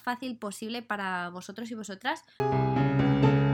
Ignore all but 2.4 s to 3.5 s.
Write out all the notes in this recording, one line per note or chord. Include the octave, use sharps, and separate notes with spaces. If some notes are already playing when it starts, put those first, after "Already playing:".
Already playing: C3 G#4 G#5
C2
C#3
C#2
C#3 A4 A5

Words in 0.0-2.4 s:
fácil posible para vosotros y vosotras,